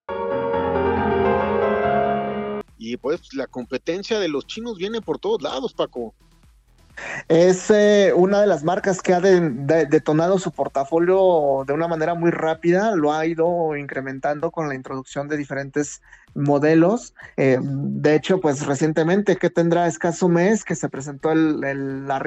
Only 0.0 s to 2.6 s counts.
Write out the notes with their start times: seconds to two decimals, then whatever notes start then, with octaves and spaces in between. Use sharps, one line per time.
0.09 G3 A#4 C#5
0.30 C3 A#4 C#5
0.53 F2 A#4 C#5
0.63 G#4
0.75 F1 G4 A#4
0.85 G4 A#4
0.96 C#2 G#4
1.10 G4 A#4
1.19 C#2
1.25 G#4 C5
1.40 G#3 A#4 C#5
1.61 G#3 C5 E5
1.83 C#2 C#5 F5
2.06 C#2
2.27 G#3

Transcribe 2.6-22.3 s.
y pues la competencia de los chinos viene por todos lados, Paco. Es eh, una de las marcas que ha detonado su portafolio de una manera muy rápida, lo ha ido incrementando con la introducción de diferentes modelos. Eh, de hecho, pues recientemente, que tendrá escaso mes, que se presentó el, el